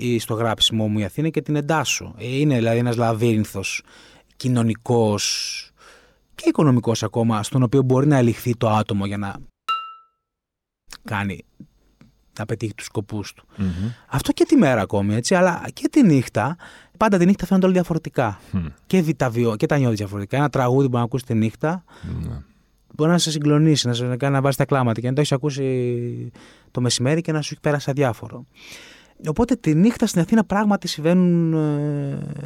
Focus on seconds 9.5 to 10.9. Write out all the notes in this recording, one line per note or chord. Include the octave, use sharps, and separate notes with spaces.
E6 F7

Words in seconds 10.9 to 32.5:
κάνει να πετύχει τους σκοπούς του. Αυτό και τη μέρα ακόμη, έτσι, αλλά και τη νύχτα. Πάντα τη νύχτα φαίνονται όλοι διαφορετικά. Και, τα βιο, και τα νιώθεις διαφορετικά. Ένα τραγούδι που να ακούσει τη νυχτα μπορεί να σε συγκλονίσει, να σε κάνει να βάζεις τα κλάματα και να το έχεις ακούσει το μεσημέρι και να σου έχει πέρασει αδιάφορο. Οπότε τη νύχτα στην Αθήνα πράγματι συμβαίνουν, ε,